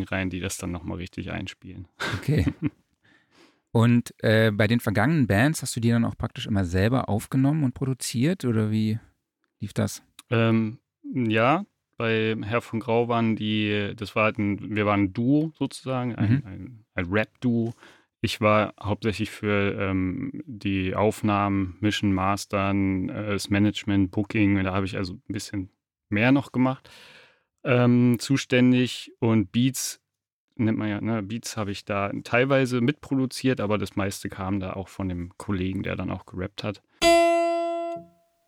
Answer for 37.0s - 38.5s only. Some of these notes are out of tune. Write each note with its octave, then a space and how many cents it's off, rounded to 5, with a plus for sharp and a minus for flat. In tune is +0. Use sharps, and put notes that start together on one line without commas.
E4 +45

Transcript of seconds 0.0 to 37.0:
rein, die das dann nochmal richtig einspielen. Okay. Und äh, bei den vergangenen Bands hast du die dann auch praktisch immer selber aufgenommen und produziert oder wie lief das? Ähm, ja, bei Herr von Grau waren die, das war halt ein, wir waren ein Duo sozusagen, ein, mhm. ein, ein Rap-Duo. Ich war hauptsächlich für ähm, die Aufnahmen, Mission Mastern, äh, das Management, Booking, da habe ich also ein bisschen mehr noch gemacht, ähm, zuständig und Beats nennt man ja, ne, Beats habe ich da teilweise mitproduziert, aber das meiste kam da auch von dem Kollegen, der dann auch gerappt hat.